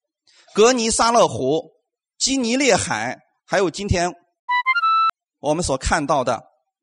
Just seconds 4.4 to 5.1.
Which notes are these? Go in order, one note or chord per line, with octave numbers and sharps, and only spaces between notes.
B5
C6
F6
E6